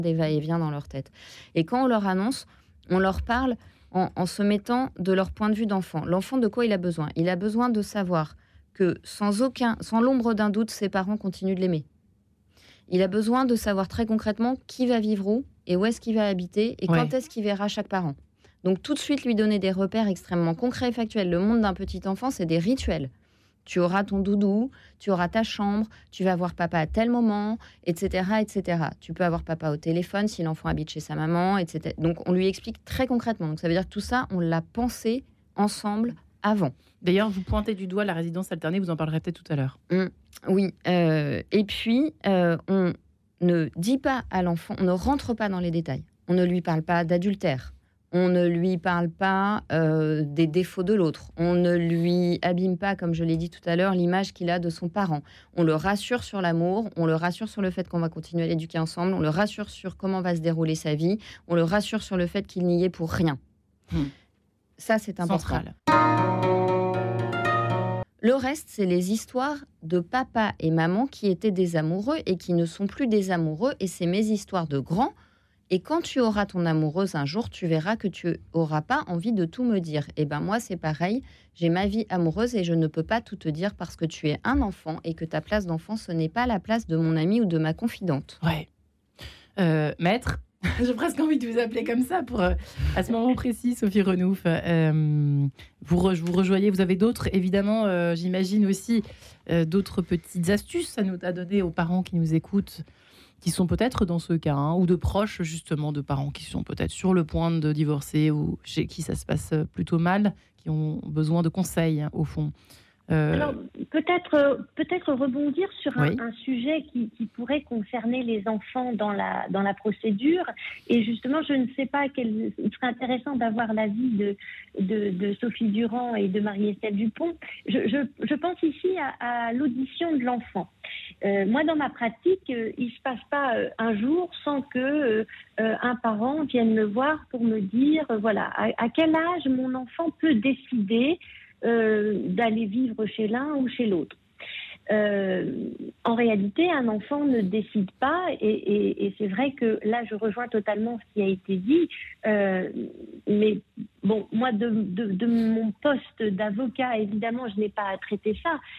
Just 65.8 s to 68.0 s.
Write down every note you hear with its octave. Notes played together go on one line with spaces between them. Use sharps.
A#2 D#4 F4
F#3
F#3
F#3
A#2
A#2
F5
A#2 D#5
F#3